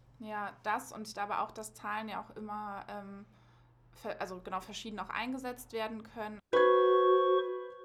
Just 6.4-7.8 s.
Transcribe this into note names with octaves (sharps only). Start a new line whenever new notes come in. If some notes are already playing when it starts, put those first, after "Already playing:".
F#4 B4 C5 C#6 G#6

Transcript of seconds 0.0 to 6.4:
Ja, das und ich glaube auch, dass Zahlen ja auch immer ähm, also genau verschieden auch eingesetzt werden können.